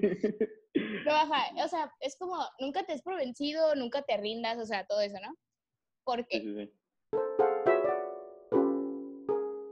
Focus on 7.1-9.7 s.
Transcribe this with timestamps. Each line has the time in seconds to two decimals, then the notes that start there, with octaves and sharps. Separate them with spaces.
7.13 A4 A#4 C5
7.39 G#4 A4 C5 F5 F#5
7.66 F4 F#4 G#4 B4 C#5 E5
7.84 D5 F#5
8.52 C#4 F4 G4 A4 B4
9.29 G#4 A#4